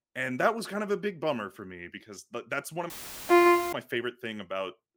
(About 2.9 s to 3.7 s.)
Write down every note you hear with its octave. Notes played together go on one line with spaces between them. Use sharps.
F4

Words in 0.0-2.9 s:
and that was kind of a big bummer for me because th- that's one of